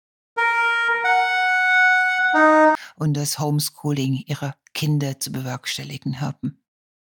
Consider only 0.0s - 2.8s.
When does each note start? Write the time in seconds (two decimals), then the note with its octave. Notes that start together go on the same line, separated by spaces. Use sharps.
0.37 A#4
1.04 F#5
2.34 D#4